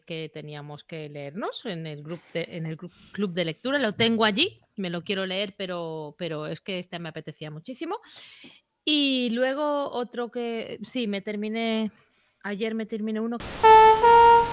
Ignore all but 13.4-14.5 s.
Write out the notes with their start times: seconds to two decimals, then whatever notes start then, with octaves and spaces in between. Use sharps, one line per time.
13.64 A4
14.03 A#4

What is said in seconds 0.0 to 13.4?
que teníamos que leernos en el, grup de- en el club de lectura. Lo tengo allí, me lo quiero leer, pero, pero es que este me apetecía muchísimo. Y luego otro que, sí, me terminé, ayer me terminé uno